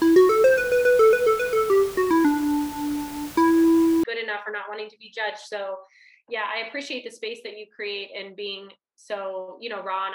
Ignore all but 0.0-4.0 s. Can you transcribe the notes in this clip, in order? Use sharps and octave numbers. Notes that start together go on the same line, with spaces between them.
E4
F#4
A4
C5
B4
B4
B4
A4
B4
A4
B4
A4
G4
F#4
E4
D4
E4